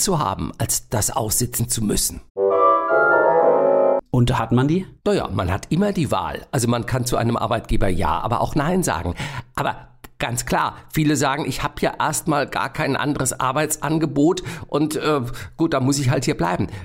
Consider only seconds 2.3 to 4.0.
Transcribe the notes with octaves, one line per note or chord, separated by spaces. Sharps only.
G2
E4 C#5 B5 D6
D2 C3 F4 G#4 E5 F6
A2 D#3 E3 C#5 A5 A#5
E3
D#3 F#3 G#3 A3 C4 C#4